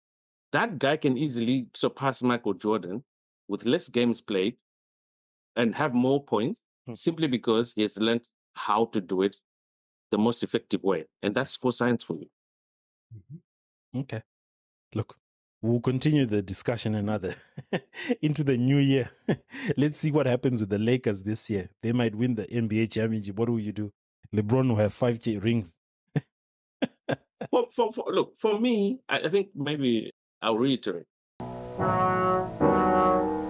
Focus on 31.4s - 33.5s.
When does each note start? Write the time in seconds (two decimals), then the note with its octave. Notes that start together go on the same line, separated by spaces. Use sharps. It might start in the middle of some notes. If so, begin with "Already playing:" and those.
Already playing: B1 B2 F#3 B3
31.79 B1 A2 E3 F#3
32.60 D#2 D#3 F#3 G3 B3 D4